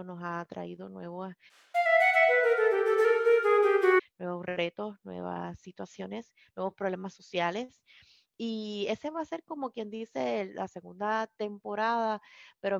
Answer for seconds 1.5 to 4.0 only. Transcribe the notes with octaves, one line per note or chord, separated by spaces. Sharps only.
F5
E5
F#5
E5
B4
A#4
A4
G4
A4
A4
A#4
A#4
G#4
G4
F#4